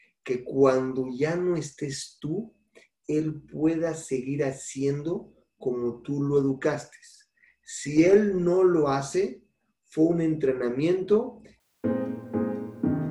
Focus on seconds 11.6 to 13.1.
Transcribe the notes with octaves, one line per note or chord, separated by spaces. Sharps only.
A#2 G#3 C4 D#4
A#2 G#3 C4 D#4
F2 C3 D#3